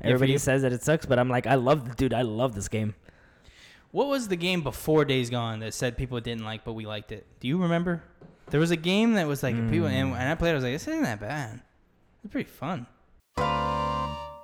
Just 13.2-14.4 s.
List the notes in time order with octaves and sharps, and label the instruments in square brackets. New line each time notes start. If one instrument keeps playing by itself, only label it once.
[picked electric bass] D2 [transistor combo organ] C4 [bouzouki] B4 F5 [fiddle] D5 A#5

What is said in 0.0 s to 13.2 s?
Everybody says that it sucks, but I'm like, I love, dude. I love this game. What was the game before Days Gone that said people didn't like, but we liked it? Do you remember? There was a game that was like people, and Mm. when I played, I was like, "This isn't that bad. It's pretty fun."